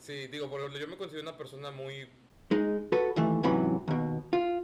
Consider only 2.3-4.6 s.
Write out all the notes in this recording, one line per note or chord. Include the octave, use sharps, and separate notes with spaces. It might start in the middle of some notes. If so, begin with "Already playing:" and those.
G#3 D#4
F#4 A4 B4
D#2 E3 A3
G#2 C3 E3 F#3 C#4 B5
D#2 B2
F4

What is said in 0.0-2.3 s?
Sí, digo, por ejemplo, yo me considero una persona muy,